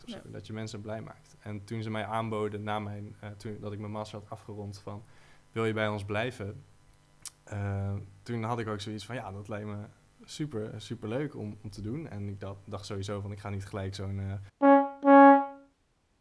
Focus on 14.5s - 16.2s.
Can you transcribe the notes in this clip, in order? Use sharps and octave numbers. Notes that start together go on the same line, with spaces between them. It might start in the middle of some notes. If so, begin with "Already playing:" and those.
C#4
C#4